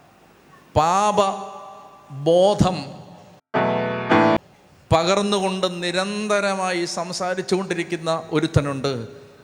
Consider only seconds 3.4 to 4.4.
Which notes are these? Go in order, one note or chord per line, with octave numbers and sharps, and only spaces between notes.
E2 B2 F#3 A3
A#1 A2 E3 A3 D4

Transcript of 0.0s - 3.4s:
പാപ ബോധം